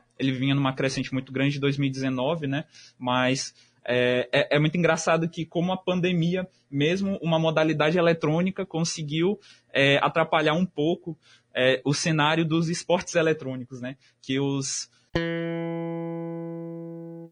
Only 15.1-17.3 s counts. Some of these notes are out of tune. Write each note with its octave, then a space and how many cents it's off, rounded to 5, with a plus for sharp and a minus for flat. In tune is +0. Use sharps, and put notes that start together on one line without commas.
E3 +20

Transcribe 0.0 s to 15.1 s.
ele vinha numa crescente muito grande de 2019, né? Mas é, é, é, muito engraçado que, como a pandemia, mesmo uma modalidade eletrônica conseguiu é, atrapalhar um pouco é, o cenário dos esportes eletrônicos, né? Que os,